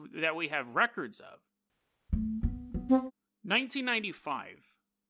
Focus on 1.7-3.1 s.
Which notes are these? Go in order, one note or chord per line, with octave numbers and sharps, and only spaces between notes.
A3
B3
B3
C4